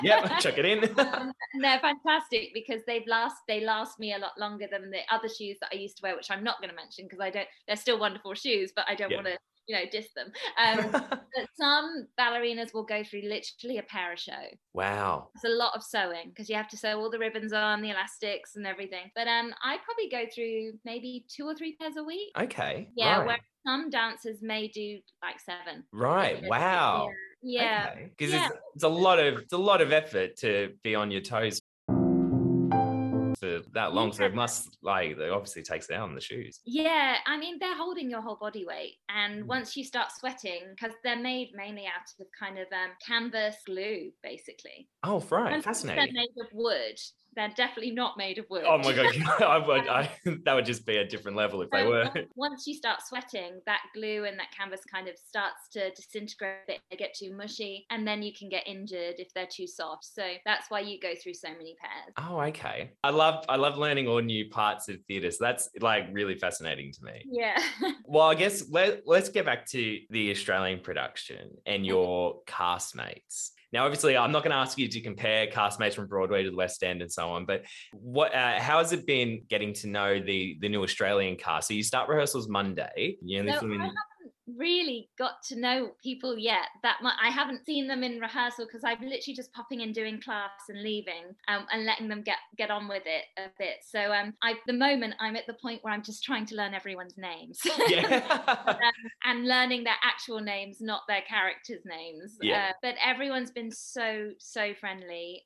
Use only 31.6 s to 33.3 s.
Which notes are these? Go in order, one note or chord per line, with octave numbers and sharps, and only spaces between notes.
C2 C3 F3
C2 C3 F3
A2 A3 C4 G5
A2 A3 C4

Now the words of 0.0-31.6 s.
yep, chuck it in. Um, they're fantastic because they've last they last me a lot longer than the other shoes that I used to wear, which I'm not going to mention because I don't. They're still wonderful shoes, but I don't Yeah. want to you know diss them. Um, but some ballerinas will go through literally a pair of show. wow. It's a lot of sewing because you have to sew all the ribbons on, the elastics, and everything. But um, I probably go through maybe two or three pairs a week. Okay. Yeah, right. where some dancers may do like seven. Right. Wow. Yeah. Because Yeah. it's, it's a lot of it's a lot of effort to be on your toes